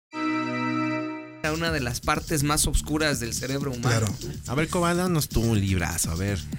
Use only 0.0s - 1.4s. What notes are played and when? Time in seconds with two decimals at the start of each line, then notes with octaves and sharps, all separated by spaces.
0.11 B2 D#4 E6 B6 D7